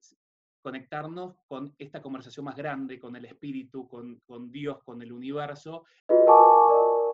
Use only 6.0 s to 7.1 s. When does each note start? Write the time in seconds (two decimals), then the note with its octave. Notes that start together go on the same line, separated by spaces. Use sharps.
6.09 F4 F#4 G#4 B4 D#5
6.27 A#4 F#5 G#5 A5 C#6 D6
6.69 A#4 D5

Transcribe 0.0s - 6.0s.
conectarnos con esta conversación más grande, con el espíritu, con, Dios, con el universo,